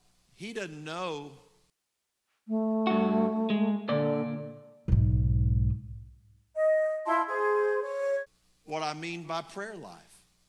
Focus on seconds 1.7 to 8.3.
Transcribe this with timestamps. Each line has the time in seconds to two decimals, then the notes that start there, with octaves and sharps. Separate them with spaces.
2.48 A3
2.87 G2 F#4
3.50 G#3
3.89 A#2 D3 D5
4.88 B1 G#2
6.55 D#5
7.06 E4 F4 A5 C6
7.28 G#4 C5
7.82 C#5